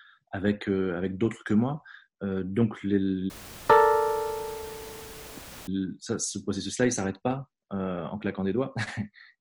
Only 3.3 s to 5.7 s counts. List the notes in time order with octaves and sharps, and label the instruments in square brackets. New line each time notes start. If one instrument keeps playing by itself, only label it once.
[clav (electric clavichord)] A4 A#4 D5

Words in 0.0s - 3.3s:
avec, euh, avec d'autres que moi. Euh, donc les,